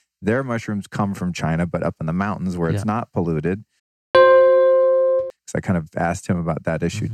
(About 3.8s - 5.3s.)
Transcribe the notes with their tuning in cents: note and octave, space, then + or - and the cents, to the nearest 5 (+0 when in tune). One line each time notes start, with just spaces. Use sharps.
F#4 -30 C5 +5